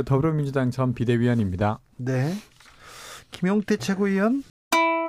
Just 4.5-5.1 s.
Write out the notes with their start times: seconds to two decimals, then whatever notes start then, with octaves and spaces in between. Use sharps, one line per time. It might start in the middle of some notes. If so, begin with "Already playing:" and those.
4.72 E4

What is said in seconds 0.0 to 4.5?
더불어민주당 전 비대위원입니다. 네. 김용태 최고위원.